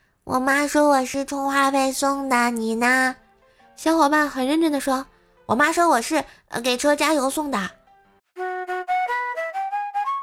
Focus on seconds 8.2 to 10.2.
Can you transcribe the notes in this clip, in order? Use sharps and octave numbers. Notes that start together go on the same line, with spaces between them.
F#4
F#4
F#5
B4
E5
G5
G#5
G#5
C#6